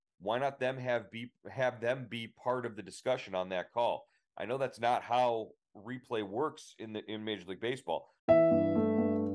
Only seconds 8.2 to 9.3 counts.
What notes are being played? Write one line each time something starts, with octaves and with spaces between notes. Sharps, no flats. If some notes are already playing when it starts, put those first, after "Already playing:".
E3 E5
G2
A3
G2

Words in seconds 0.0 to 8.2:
Why not them have be have them be part of the discussion on that call? I know that's not how replay works in the in Major League Baseball.